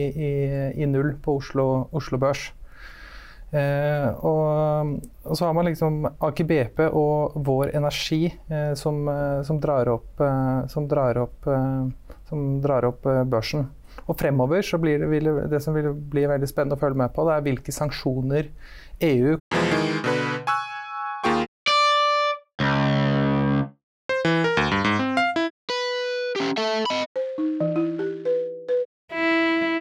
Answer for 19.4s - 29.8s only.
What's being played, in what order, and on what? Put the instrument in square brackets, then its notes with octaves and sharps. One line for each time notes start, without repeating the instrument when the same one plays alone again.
[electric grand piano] E2 B2 E3 F3 G#3
D#3 E3 G#3
B2 D3 B4
G#5 C#6 E6 F#6
D#2 A#3 F4 G#4 G5 C#6
[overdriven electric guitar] D5
C#2
[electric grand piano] C5
E3
A#4
D2
G2
G#2
C4
F5
E4
[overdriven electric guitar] B4
C#4 G4
A4 E5
D#5 B5
[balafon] C5
D#4
E3
E4
G4
B4
B4
[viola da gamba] E4